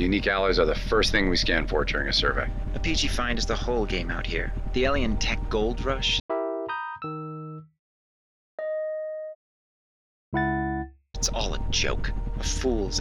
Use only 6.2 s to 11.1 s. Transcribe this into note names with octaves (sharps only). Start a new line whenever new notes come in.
E4 G4 A#4 E5
A#5 B5 D#6 G6
D#3 E6
D#5
C#2 E4 F#5 A6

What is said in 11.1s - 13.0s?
it's all a joke. A fool's